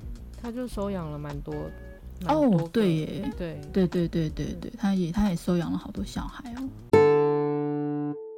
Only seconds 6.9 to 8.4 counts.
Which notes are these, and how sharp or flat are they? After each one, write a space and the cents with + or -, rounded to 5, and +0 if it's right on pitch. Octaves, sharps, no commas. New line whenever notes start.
D3 +0 A4 +0